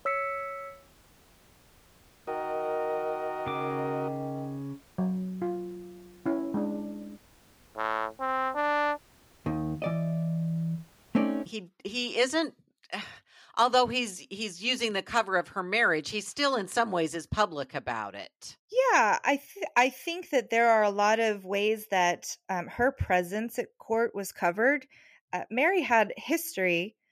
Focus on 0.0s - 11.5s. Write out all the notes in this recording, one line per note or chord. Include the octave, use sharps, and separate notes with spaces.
C#5 E6 B6 C#7
D#3 F#4 A#4 D#5
C#3 D6
F#3
F4
C#4 E4
G#3 D4
A2
C4
D4
D#2 D#3
E3 D5 D#5
A3 C4 C#4 D#4 D5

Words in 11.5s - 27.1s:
He he isn't although he's he's using the cover of her marriage, he still in some ways is public about it. Yeah, I th- I think that there are a lot of ways that um, her presence at court was covered. Uh, Mary had history